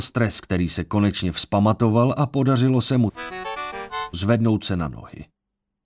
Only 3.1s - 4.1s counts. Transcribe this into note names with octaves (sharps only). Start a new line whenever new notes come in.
B3 E4
F#3 F#4
A4 C#5 G5
D4 F#4 D6
G3 A#3 G5
A4 F#5 C6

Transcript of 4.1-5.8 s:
zvednout se na nohy.